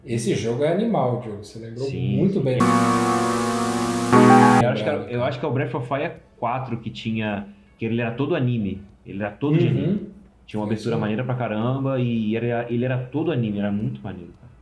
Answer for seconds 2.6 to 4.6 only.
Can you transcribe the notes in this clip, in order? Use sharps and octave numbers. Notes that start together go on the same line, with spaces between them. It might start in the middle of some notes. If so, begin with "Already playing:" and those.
Already playing: A#2 F#3 B3 C#6
B2 G#3 B3 D#4 C#6
G5
G#5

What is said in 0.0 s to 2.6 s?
Esse jogo é animal, Diogo. Você lembrou sim, muito bem.